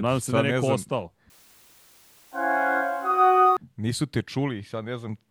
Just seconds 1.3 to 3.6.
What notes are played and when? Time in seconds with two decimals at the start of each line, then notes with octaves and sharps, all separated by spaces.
2.34 C#4 E4 C5 F5 F#5 G#5
3.04 F#4 F#5 D#6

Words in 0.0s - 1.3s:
Nadam se da je ne neko znam. ostao.